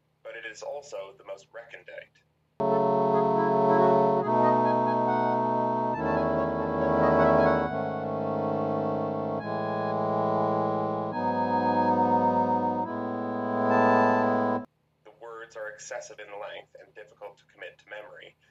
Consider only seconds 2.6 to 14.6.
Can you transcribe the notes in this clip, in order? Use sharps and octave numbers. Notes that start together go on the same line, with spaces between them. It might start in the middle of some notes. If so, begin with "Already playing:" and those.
Already playing: C#3 F#3 A3
A4
G#4
E4
E4
F#4
F#4
B2 A3 D#4 G#4
D#5
G#5
G#5
F#5
E2 D#3 A3 C#4 E4 A5
A5
G#5
C#5
A4
C#5
D#5
F#5
E5
G#5
F#5
G#2 D#3 A3 C#4
A2 E3 G#3 G#5
G#2 F#3 B3 D#4 G#5
A2 G#3 B3 E4
A5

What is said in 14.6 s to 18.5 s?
The words are excessive in length and difficult to commit to memory,